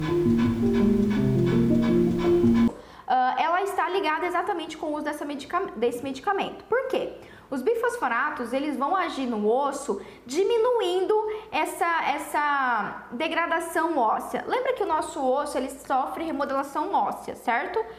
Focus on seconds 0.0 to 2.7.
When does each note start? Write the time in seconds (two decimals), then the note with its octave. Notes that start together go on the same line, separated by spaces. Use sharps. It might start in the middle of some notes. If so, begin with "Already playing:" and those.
Already playing: D#3
0.08 F4
0.25 A#2
0.44 A#2
0.62 G4
0.80 G#3
0.98 G#3
1.16 C3
1.35 F3
1.52 A#3
1.70 D#4
1.88 F3
2.07 F4
2.24 F4
2.43 A#2